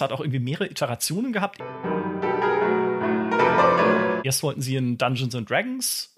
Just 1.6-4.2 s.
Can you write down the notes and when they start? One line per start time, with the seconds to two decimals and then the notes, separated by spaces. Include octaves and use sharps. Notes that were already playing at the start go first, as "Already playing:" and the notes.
Already playing: C3 A4 B4
1.84 F#2 D#3 G3
2.22 B2 G3 G4 A4
2.42 G#4 A#4
2.61 B2 F#3 A3
3.00 A2 F#3 A3
3.31 A#4
3.39 F2 C3 E3 G3 A4 B4
3.58 C5 D5
3.77 A#2 F#3 A3 B4 C#5